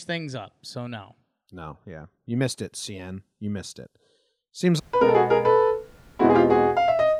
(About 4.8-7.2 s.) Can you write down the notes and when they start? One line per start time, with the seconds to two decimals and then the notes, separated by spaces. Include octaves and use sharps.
4.93 B4
5.01 B2 G#3 B3 A#4
5.08 A4
5.15 F#4 G#4
5.30 G#4 A#4
5.45 A4 B4
6.19 E2 B2 G#3 C4 E4 F#4
6.30 G#4
6.34 F4 G4
6.50 F#4 G#4
6.77 F5
6.88 E5
6.99 D#5